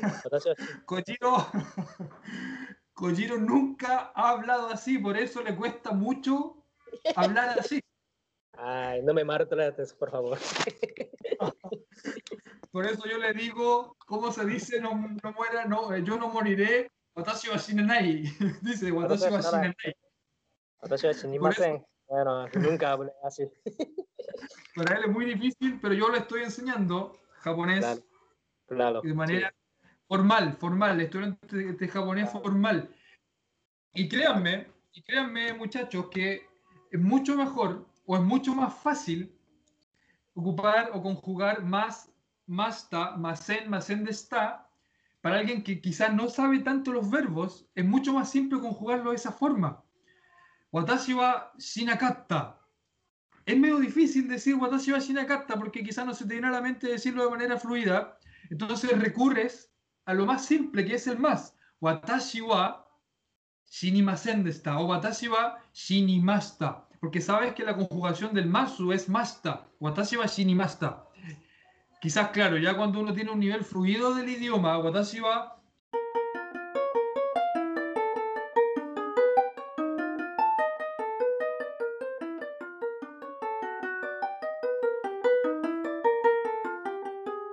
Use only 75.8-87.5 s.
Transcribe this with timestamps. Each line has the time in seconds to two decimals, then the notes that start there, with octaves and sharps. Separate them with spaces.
75.93 A#4
76.15 A#4
76.34 F4
76.54 F4
76.75 C#5
76.95 A#4
77.16 C#5
77.36 F5
77.55 E4
77.76 D5
77.96 A4
78.16 A4
78.36 D5
78.56 A#4
78.76 D4
78.97 G#4
79.17 B4
79.37 G5
79.57 C#5
79.78 D#4
79.98 F4
80.19 F4
80.38 A5
80.58 D#5
80.80 D#5
80.99 A4
81.20 B4
81.40 D#5
81.60 D5
81.80 A#4
82.01 C5
82.21 E4
82.41 D5
82.61 F4
82.81 A#4
83.02 D4
83.22 C#5
83.42 A4
83.62 F#4
83.83 F#4
84.03 D5
84.22 G5
84.42 D#5
84.63 B4
84.83 A#4
85.04 G4
85.24 B4
85.44 D#4
85.63 E4
85.84 D5
86.04 A#4
86.24 A#4
86.45 A4
86.64 F4
86.85 G4
87.05 G4
87.26 G#4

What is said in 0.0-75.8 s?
Kojiro, Kojiro nunca ha hablado así, por eso le cuesta mucho hablar así. Ay, no me maltrates, por favor. Por eso yo le digo, ¿cómo se dice? No, no muera, no, eh, yo no moriré. Watashi wa shinanai. Dice, watashi wa shinanai. Watashi wa shinimasen. Bueno, nunca hablé así. Para él es muy difícil, pero yo le estoy enseñando japonés Claro. Claro. de manera formal, formal, estudiante de, de japonés formal. Y créanme, y créanme muchachos, que es mucho mejor o es mucho más fácil ocupar o conjugar más, masta, masen, masen de está, para alguien que quizás no sabe tanto los verbos, es mucho más simple conjugarlo de esa forma. Watashi wa shinakatta. Es medio difícil decir watashi wa shinakatta porque quizás no se te viene a la mente decirlo de manera fluida. Entonces recurres a lo más simple que es el más. Watashi wa shinimasen desta o watashi wa shinimasta. Porque sabes que la conjugación del masu es masta. Watashi wa shinimasta. Quizás, claro, ya cuando uno tiene un nivel fluido del idioma, watashi wa